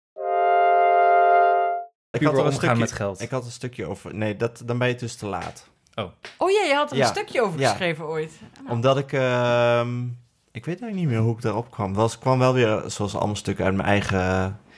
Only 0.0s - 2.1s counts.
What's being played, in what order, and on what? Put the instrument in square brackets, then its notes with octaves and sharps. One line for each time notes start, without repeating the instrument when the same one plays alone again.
[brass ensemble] G4 A4 C5 D#5 F5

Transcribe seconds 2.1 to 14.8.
Ik had een omgaan stukje- met geld? Ik had een stukje over... Nee, dat, dan ben je dus te laat. Oh ja, je had er Ja. een stukje over Ja. geschreven ooit. Omdat ik... ehm, ik weet eigenlijk niet meer hoe ik daarop kwam. Het kwam wel weer zoals allemaal stukken uit mijn eigen,